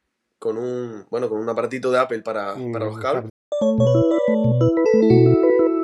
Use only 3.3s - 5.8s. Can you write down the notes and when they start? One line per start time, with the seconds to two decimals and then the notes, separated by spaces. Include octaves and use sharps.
3.52 D5
3.61 A3 C#5
3.78 B2 C#5
3.87 B4
3.95 E4
4.11 B4 D5
4.28 A3
4.44 B2
4.61 E4 B4
4.77 B4
4.86 A4
4.93 A3
5.02 E4
5.10 B2 F#4
5.26 E4
5.43 B4
5.59 E4